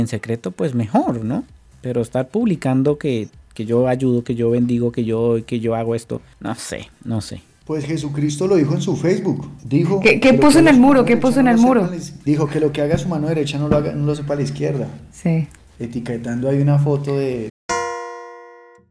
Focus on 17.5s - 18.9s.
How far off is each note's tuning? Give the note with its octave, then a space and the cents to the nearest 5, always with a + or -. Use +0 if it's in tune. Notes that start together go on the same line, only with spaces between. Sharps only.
F4 +0 A#4 +45